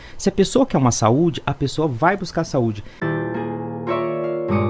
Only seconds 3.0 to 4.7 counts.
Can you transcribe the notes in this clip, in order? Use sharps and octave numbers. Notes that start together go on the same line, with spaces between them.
D#1 E4 G4 A6
A#3 G#4
F4 A#4 C#5 D5 E5 C#6
F5
G2 A#2 G#3 D6 D#6 C#7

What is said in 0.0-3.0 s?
Se a pessoa quer uma saúde, a pessoa vai buscar saúde.